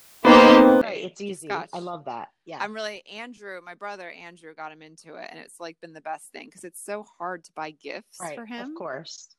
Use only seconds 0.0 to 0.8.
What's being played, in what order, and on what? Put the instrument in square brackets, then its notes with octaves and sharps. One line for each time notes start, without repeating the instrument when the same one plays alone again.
[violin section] A#3 D#4 G4 C5 [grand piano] B3
[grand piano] C4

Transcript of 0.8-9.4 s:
Right, it's easy. Scotch. I love that. Yeah. I'm really Andrew, my brother Andrew got him into it, and it's like been the best thing because it's so hard to buy gifts right, for him. of course.